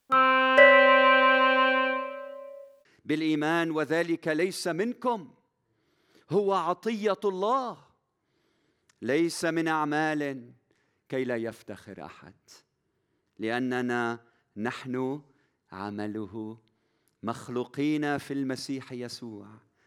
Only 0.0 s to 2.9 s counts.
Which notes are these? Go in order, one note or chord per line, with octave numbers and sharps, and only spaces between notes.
C4 E6
C#5 D5 B6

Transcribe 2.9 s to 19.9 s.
بالإيمان وذلك ليس منكم. هو عطية الله. ليس من أعمال كي لا يفتخر أحد. لأننا نحن عمله مخلوقين في المسيح يسوع